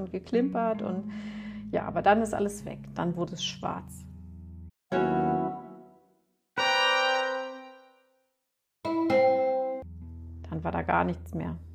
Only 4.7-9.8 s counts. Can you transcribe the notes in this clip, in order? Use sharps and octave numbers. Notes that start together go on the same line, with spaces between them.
D#2 F#3 B3 C#4 E4 F#4 C#5 F#5
C4 B4 D5 G5 A#5
E4
C4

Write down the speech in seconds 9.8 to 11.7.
Dann war da gar nichts mehr.